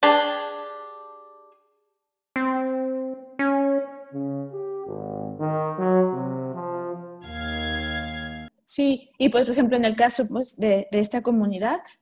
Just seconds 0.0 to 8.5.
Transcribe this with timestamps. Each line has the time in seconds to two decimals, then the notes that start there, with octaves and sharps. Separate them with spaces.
0.03 D4 G4 G#4 A5
2.36 C4
3.39 C#4
4.12 C#3
4.52 G4
4.86 G#1
5.39 D#3
5.78 F#3
6.13 C3
6.53 F3
7.23 D#2 F5 G#6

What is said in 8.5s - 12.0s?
Sí, y pues, por ejemplo, en el caso pues, de, de, esta comunidad